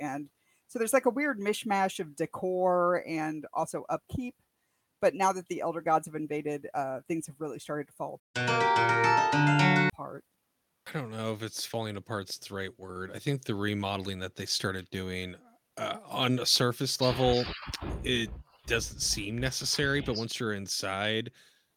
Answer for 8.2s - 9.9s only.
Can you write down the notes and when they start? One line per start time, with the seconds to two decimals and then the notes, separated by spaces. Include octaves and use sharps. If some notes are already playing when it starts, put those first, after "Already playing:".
8.36 B2
8.47 A#3
8.60 G4
8.76 A#2
8.89 A#4
9.04 A4
9.17 D#4
9.32 D3
9.47 F5
9.59 F#3
9.76 F#4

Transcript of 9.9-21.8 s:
apart. I don't know if it's falling apart's the right word. I think the remodeling that they started doing uh, on a surface level, it doesn't seem necessary, but once you're inside,